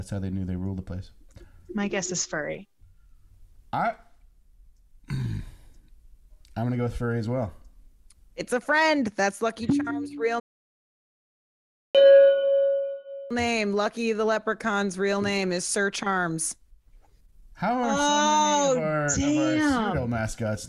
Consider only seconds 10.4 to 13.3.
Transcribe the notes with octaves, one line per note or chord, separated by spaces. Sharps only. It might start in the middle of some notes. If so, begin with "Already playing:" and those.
C#5